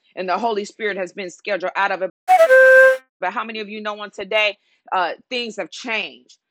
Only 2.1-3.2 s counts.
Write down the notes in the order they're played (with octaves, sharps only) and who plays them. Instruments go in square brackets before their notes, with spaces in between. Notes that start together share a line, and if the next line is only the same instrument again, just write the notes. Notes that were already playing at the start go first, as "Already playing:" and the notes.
[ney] F#5
E5
C5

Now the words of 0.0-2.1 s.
And the Holy Spirit has been scheduled out of it.